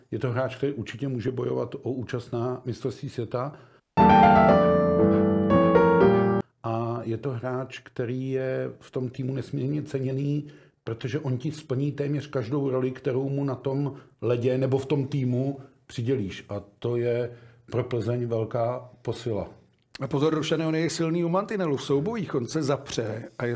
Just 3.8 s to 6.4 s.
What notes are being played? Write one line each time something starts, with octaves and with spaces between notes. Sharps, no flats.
E2 D3 G3 A#3 A5
G5
F5
E5
F2 D3 A3 D5
G2 E3 A3
F2 E3 A3 C#5
A#4
A#2 G3 A#3 G4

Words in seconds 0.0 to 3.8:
Je to hráč, který určitě může bojovat o účast na mistrovství světa